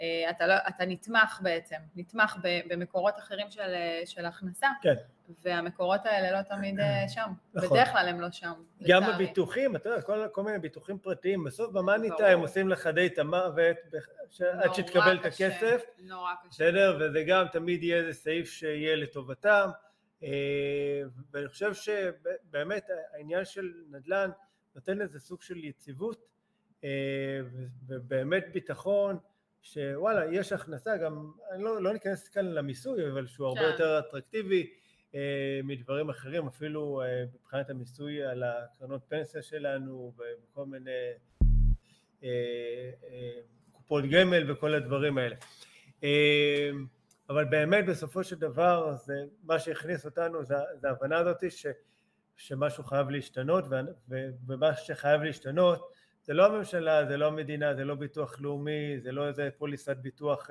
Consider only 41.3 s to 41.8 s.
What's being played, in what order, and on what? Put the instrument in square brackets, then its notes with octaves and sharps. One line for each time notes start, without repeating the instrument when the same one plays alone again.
[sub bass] D1